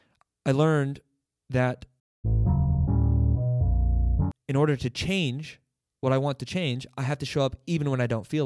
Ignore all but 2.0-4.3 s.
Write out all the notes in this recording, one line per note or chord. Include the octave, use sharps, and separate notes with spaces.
A1
D#1 F2 C#3 F#3
D2 A2 G3 C#4
B2
A#1 F2
F#1 D3 F#3 C#4